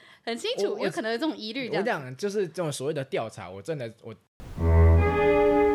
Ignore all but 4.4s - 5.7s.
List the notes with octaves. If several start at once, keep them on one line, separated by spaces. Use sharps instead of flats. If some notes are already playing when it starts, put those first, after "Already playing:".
E2
D4 G#4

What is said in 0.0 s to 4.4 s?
很清楚，有可能有这种疑虑。我讲就是这种所谓的调查，我真的我